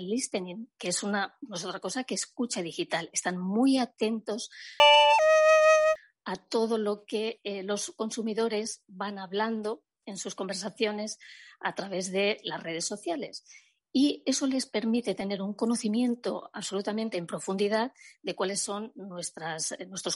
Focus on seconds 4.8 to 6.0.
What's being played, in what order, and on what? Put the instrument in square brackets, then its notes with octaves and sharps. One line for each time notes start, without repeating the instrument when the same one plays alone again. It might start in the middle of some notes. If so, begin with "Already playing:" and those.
Already playing: [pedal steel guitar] D5 [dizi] A5
[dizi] D#5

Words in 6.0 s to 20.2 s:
a todo lo que eh, los consumidores van hablando en sus conversaciones a través de las redes sociales y eso les permite tener un conocimiento absolutamente en profundidad de cuáles son nuestras, nuestros